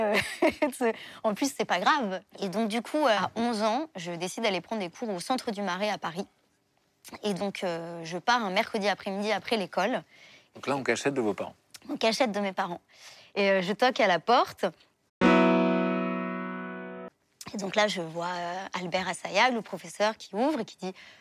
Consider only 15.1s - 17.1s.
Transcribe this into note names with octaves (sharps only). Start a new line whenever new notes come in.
F#3 B3 E4